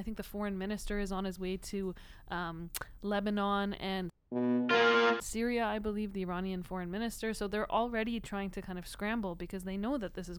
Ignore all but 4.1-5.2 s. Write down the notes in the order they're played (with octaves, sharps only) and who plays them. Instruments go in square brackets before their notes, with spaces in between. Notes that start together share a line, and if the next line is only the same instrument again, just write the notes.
[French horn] B2
[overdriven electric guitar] A#3 F4 [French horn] A#4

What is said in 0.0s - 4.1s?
think the foreign minister is on his way to um, Lebanon and